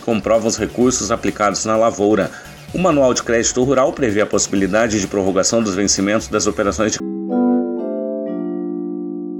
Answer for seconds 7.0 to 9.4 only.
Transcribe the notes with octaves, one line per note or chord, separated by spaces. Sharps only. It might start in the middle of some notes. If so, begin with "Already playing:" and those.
Already playing: G3 C4 E4 G#4
B3 F4 A4 D5
A3 D4 G4 C5 E5
F#3 A#3 D4 F4